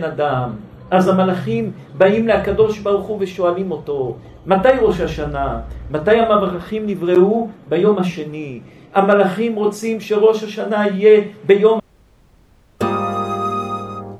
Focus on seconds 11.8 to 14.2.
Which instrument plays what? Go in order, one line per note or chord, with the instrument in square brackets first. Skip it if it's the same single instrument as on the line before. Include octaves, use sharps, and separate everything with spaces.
[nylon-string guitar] G#2 G3 [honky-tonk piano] A#3 F4 G4 [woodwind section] D#6